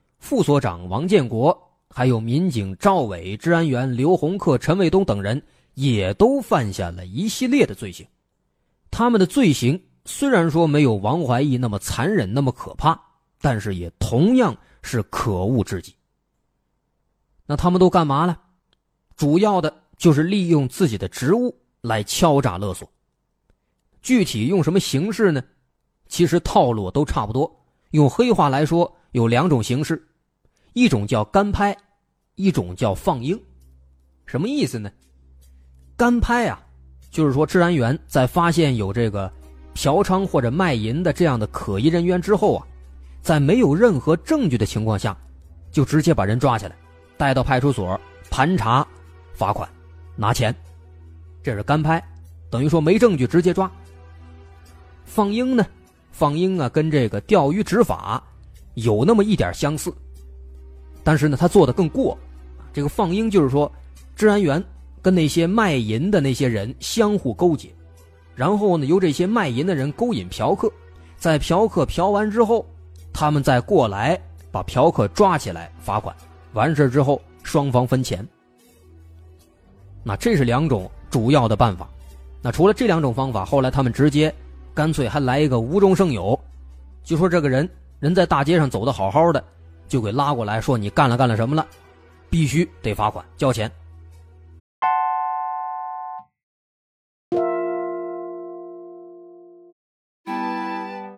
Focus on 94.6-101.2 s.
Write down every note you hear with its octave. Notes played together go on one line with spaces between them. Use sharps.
F#5 A5 C6
F4 A#4 E5
G3 B3 E4 B4 G5 A5